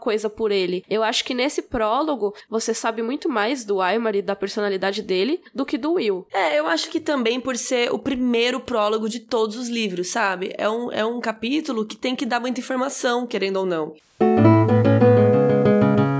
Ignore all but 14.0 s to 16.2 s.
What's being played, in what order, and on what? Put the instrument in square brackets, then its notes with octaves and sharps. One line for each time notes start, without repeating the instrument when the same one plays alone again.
[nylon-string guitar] A3 F#4
A2 D4
E4
A3
A2 B3
A2 C#4
A2 B3
G#3
C#3
G#3
G#3
C#3
C#3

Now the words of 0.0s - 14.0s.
coisa por ele. Eu acho que nesse prólogo você sabe muito mais do Aymar e da personalidade dele do que do Will. É, eu acho que também por ser o primeiro prólogo de todos os livros, sabe? É um é um capítulo que tem que dar muita informação, querendo ou não.